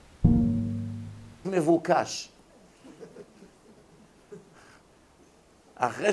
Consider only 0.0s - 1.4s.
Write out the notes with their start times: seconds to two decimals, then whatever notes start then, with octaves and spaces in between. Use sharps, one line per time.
0.24 G#2 D#3 F#3 A#3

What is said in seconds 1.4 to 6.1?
מבוקש. אחרי